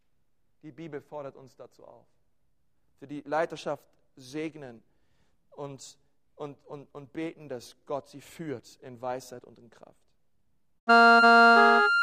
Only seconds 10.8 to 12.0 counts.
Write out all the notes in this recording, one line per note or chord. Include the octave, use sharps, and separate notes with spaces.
A#3 F6
A#3
G#4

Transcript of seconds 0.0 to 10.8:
Die Bibel fordert uns dazu auf. Für die Leiterschaft segnen und, und, und, und beten, dass Gott sie führt in Weisheit und in Kraft.